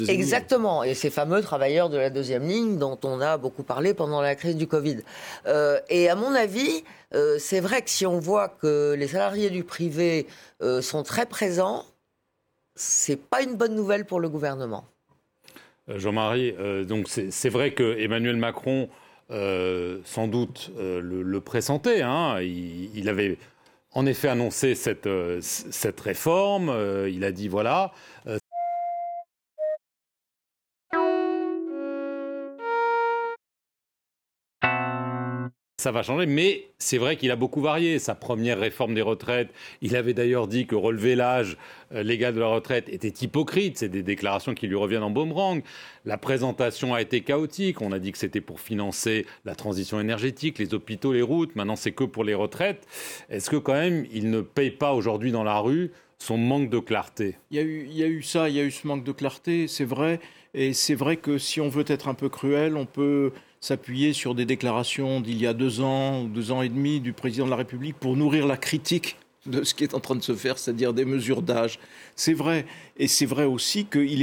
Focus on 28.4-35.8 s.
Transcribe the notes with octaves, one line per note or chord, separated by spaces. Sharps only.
F5
D#5
E4 F#4
C#4
A#4
B2 C4 F#4 E5 F#5 A5